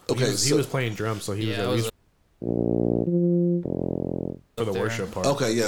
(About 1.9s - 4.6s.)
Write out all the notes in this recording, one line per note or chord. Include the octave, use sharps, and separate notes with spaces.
A#1
F3
F1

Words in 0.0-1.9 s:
Okay, he, was, he was playing drums, so he was Yeah, I at was least